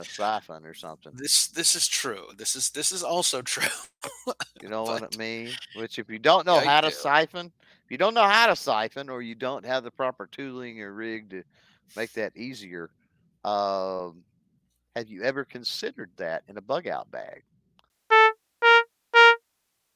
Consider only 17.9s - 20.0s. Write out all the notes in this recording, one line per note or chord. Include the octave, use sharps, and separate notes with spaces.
A4
A#4
A#4